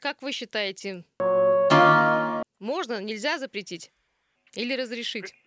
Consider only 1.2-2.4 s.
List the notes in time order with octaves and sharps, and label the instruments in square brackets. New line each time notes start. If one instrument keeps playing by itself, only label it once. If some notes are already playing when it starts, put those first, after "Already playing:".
Already playing: [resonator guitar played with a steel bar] A#2 F#3 [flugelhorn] C#5
[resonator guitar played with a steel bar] D#3 A#3 C#4 F4 [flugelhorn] D#5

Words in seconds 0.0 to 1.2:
Как вы считаете,